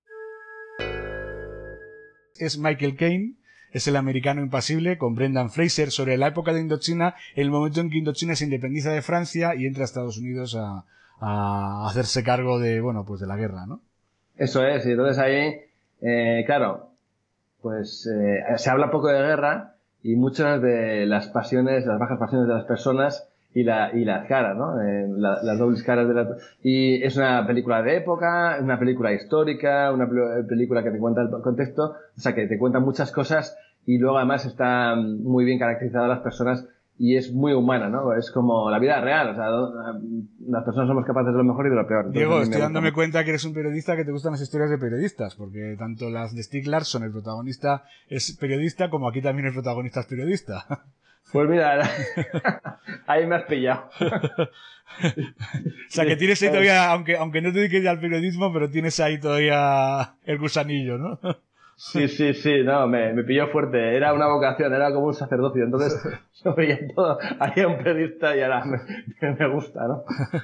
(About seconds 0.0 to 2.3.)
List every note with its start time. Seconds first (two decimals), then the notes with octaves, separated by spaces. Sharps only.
0.07 A4 G#6
0.79 G#1 B4 F#5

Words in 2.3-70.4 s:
Es Michael Caine, es el americano impasible, con Brendan Fraser, sobre la época de Indochina, el momento en que Indochina se independiza de Francia y entra a Estados Unidos a, a hacerse cargo de, bueno, pues de la guerra, ¿no? Eso es, y entonces ahí, eh, claro, pues eh, se habla poco de guerra y muchas de las pasiones, las bajas pasiones de las personas y, la, y las caras, ¿no? Eh, la- las dobles caras de la... Y es una película de época, una película histórica, una pel- película que te cuenta el contexto, o sea, que te cuenta muchas cosas y luego además está mm, muy bien caracterizada las personas y es muy humana, ¿no? Es como la vida real, o sea, do- las personas somos capaces de lo mejor y de lo peor. Diego, estoy dándome mucho. cuenta que eres un periodista que te gustan las historias de periodistas, porque tanto las de Stieg Larsson, el protagonista, es periodista, como aquí también el protagonista es periodista. Pues mira, ahí me has pillado. O sea, que tienes ahí todavía, aunque, aunque no te dediques al periodismo, pero tienes ahí todavía el gusanillo, ¿no? Sí, sí, sí, no, me, me pilló fuerte. Era una vocación, era como un sacerdocio. Entonces, yo veía todo, había un periodista y ahora me, me gusta, ¿no?